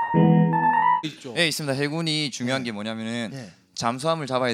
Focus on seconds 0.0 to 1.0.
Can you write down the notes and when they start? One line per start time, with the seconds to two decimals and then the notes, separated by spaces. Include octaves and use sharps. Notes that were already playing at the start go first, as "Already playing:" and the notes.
Already playing: A#5
0.14 E3 G#3 B3
0.53 A5
0.63 A5
0.73 A#5
0.82 B5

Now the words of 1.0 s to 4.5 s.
있죠. 예, 있습니다. 해군이 중요한 게 뭐냐면은 예. 잠수함을 잡아야